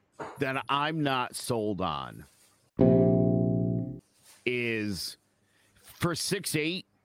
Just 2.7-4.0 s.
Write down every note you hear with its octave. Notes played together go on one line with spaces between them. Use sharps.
A#1 C3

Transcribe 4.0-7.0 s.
is for six eight,